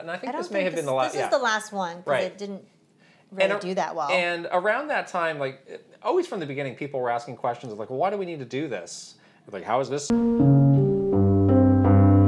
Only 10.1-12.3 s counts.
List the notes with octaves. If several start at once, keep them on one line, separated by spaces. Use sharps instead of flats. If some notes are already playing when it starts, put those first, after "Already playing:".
Already playing: A#3
C#3
G3
G2
C4
G2